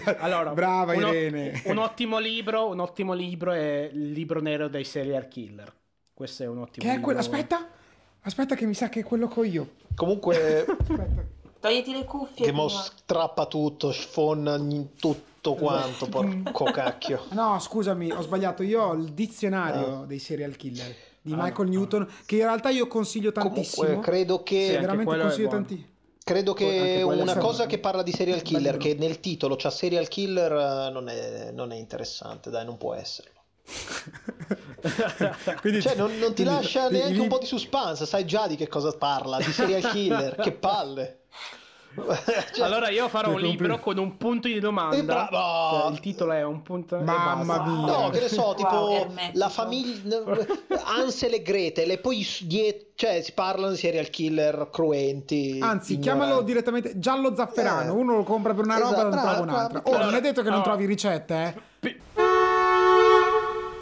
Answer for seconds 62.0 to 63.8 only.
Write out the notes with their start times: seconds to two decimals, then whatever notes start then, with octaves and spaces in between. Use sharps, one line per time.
62.18 F#4 A4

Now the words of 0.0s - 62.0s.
da- Allora, brava un, Irene. un ottimo libro, un ottimo libro è il libro nero dei serial killer. Questo è un ottimo Che è libro. quello? Aspetta, aspetta che mi sa che è quello che ho io. Comunque, Aspetta. Togliti le cuffie. Gemo prima. strappa tutto, sfonna tutto quanto, porco cacchio. No, scusami, ho sbagliato. Io ho il dizionario Ah. dei serial killer di Ah, Michael no. Newton, che in realtà io consiglio tantissimo. Comunque, credo Sì, che, anche veramente consiglio tantissimo. credo che una cosa che parla di serial killer, che nel titolo c'ha serial killer, eh, non è, non è interessante, dai, non può esserlo. Quindi- Cioè, non, non ti lascia neanche i- un po' di suspense, sai già di che cosa parla, di serial killer, che palle. Cioè, allora io farò un libro con un punto di domanda. Eh, bravo! Cioè, il titolo è un punto e Mamma mia. No, che ne so, tipo Wow, la famiglia Ansel e Gretel e poi s- die- cioè si parlano di serial killer cruenti. Anzi, ignoranti. chiamalo direttamente giallo zafferano. Eh. Uno lo compra per una roba Esatto, e non trova bravo, un'altra. bravo. Oh, non è detto che non trovi ricette, eh.